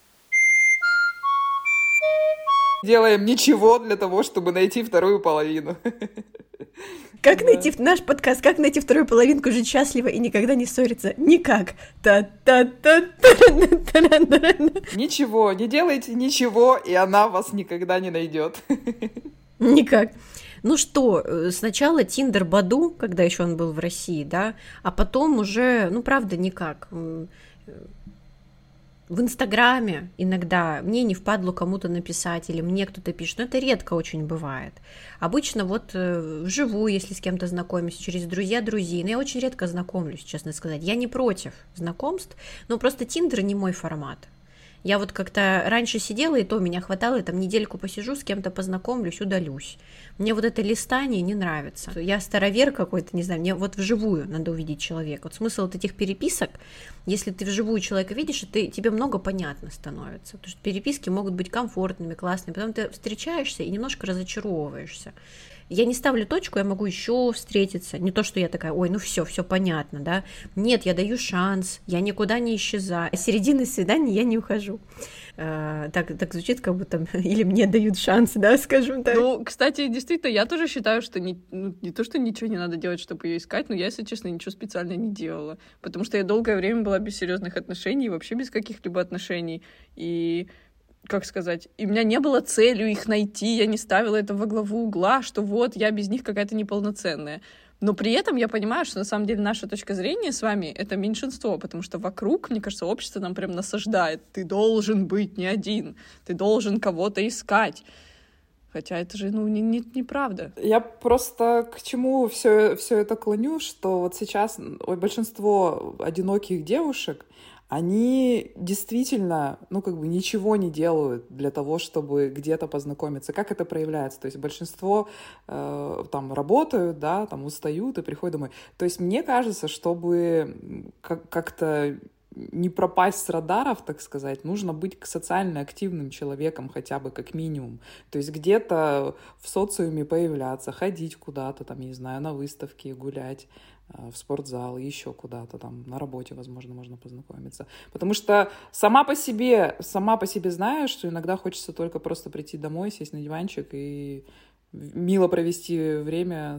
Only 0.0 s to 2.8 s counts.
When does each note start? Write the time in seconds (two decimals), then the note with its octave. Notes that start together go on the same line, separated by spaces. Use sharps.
0.32 C7
0.82 F6
1.23 C#6
1.65 D7
2.02 D#5
2.47 C#6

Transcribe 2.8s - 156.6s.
делаем ничего для того, чтобы найти вторую половину. Как да. найти наш подкаст, как найти вторую половинку, жить счастливо и никогда не ссориться? Никак. Ничего, не делайте ничего, и она вас никогда не найдет. Никак. Ну что, э, сначала Тиндер Баду, когда еще он был в России, да, а потом уже, ну правда, никак. в Инстаграме иногда мне не впадло кому-то написать, или мне кто-то пишет, но это редко очень бывает. Обычно вот э, вживую, если с кем-то знакомимся, через друзья друзей, но я очень редко знакомлюсь, честно сказать. Я не против знакомств, но просто Тиндер не мой формат. Я вот как-то раньше сидела, и то меня хватало, и там недельку посижу, с кем-то познакомлюсь, удалюсь. Мне вот это листание не нравится. Я старовер какой-то, не знаю, мне вот вживую надо увидеть человека. Вот смысл вот этих переписок, если ты вживую человека видишь, ты, тебе много понятно становится. Потому что переписки могут быть комфортными, классными. Потом ты встречаешься и немножко разочаровываешься я не ставлю точку, я могу еще встретиться. Не то, что я такая, ой, ну все, все понятно, да. Нет, я даю шанс, я никуда не исчезаю. С середины свидания я не ухожу. А, так, так звучит, как будто или мне дают шанс, да, скажем так. Ну, кстати, действительно, я тоже считаю, что не, ну, не то, что ничего не надо делать, чтобы ее искать, но я, если честно, ничего специально не делала. Потому что я долгое время была без серьезных отношений, вообще без каких-либо отношений. И как сказать, и у меня не было целью их найти, я не ставила это во главу угла, что вот я без них какая-то неполноценная. Но при этом я понимаю, что на самом деле наша точка зрения с вами— это меньшинство, потому что вокруг, мне кажется, общество нам прям насаждает. Ты должен быть не один, ты должен кого-то искать. Хотя это же, ну, не, не, неправда. Я просто к чему все, все это клоню, что вот сейчас большинство одиноких девушек, они действительно, ну, как бы ничего не делают для того, чтобы где-то познакомиться. Как это проявляется? То есть большинство э, там работают, да, там устают и приходят домой. То есть мне кажется, чтобы как-то не пропасть с радаров, так сказать, нужно быть социально активным человеком хотя бы как минимум. То есть где-то в социуме появляться, ходить куда-то, там, не знаю, на выставки, гулять, в спортзал, еще куда-то там, на работе, возможно, можно познакомиться. Потому что сама по себе, сама по себе знаю, что иногда хочется только просто прийти домой, сесть на диванчик и мило провести время